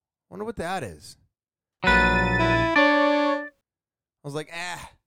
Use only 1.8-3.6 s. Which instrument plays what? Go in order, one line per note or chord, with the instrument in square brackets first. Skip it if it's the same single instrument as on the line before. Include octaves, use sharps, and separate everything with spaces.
[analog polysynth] A#1 A6 D#7 [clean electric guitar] F#3 B4
[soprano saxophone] E4
[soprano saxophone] D4 [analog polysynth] C#5 [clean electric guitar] D5